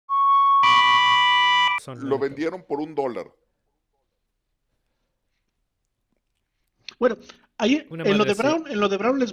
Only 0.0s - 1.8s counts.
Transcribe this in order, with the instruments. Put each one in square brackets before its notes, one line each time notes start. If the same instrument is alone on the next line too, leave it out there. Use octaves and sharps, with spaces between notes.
[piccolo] C#6
[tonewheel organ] B5 D6